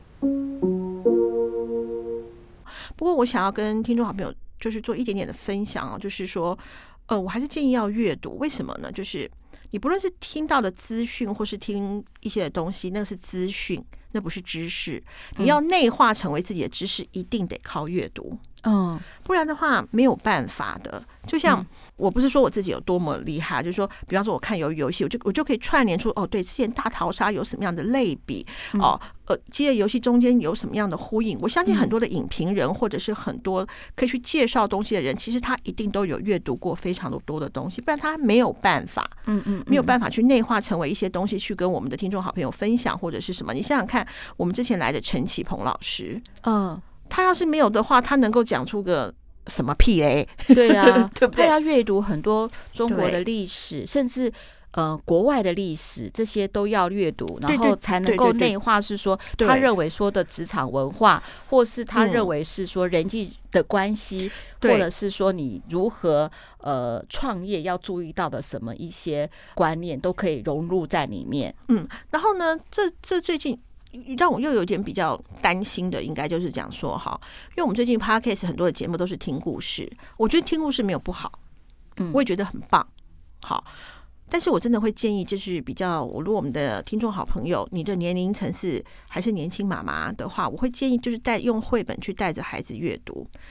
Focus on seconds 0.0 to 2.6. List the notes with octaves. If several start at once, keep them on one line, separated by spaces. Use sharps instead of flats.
C#4
F#3
A#3 F4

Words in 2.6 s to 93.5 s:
嗯、不过，我想要跟听众好朋友就是做一点点的分享啊，就是说，呃，我还是建议要阅读。为什么呢？就是你不论是听到的资讯，或是听一些的东西，那是资讯，那不是知识。你要内化成为自己的知识，一定得靠阅读。嗯，不然的话没有办法的。就像我不是说我自己有多么厉害，就是说，比方说我看鱿鱼游戏，我就我就可以串联出哦，对，之前大逃杀有什么样的类比哦，呃，这些游戏中间有什么样的呼应？我相信很多的影评人或者是很多可以去介绍东西的人，其实他一定都有阅读过非常的多的东西，不然他没有办法，嗯嗯，没有办法去内化成为一些东西去跟我们的听众好朋友分享或者是什么。你想想看，我们之前来的陈启鹏老师，嗯。他要是没有的话，他能够讲出个什么屁嘞？对啊， 对不对？他要阅读很多中国的历史，甚至呃国外的历史，这些都要阅读，然后才能够内化。是说他认为说的职场文化，或是他认为是说人际的关系，嗯、或者是说你如何呃创业要注意到的什么一些观念，都可以融入在里面。嗯，然后呢，这这最近。让我又有点比较担心的，应该就是讲说哈，因为我们最近 Podcast 很多的节目都是听故事，我觉得听故事没有不好，嗯，我也觉得很棒，好，但是我真的会建议，就是比较，我如果我们的听众好朋友，你的年龄层次还是年轻妈妈的话，我会建议就是带用绘本去带着孩子阅读，